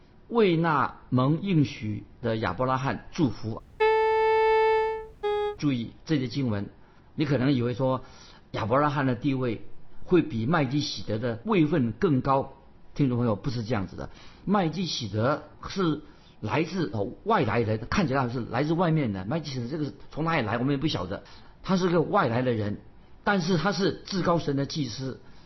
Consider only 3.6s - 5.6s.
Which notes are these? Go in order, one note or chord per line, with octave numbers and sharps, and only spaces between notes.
A4
G#4